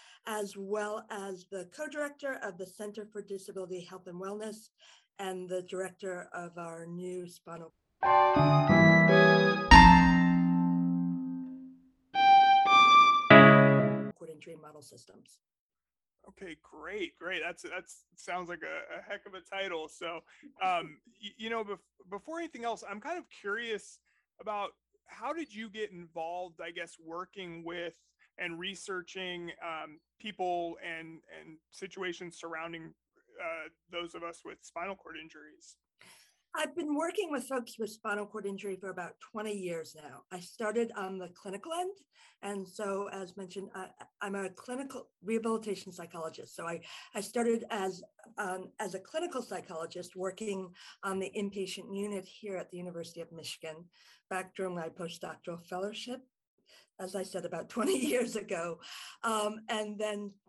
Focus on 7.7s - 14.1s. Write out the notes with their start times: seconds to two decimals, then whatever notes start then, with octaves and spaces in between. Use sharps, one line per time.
8.03 F#4 D5 G5 A5 C6
8.36 D3 D4 E5 G#5 D#6
8.69 E3 G3 A#3 E4 B6
9.09 G4 B4 C#5 G#5 D#6
9.71 F3 C4 D4 D#4 A5 A#5 C6
12.16 G5
12.68 D6
13.30 C#3 G#3 E4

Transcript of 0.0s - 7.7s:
as well as the co-director of the Center for Disability Health and Wellness and the director of our new spinal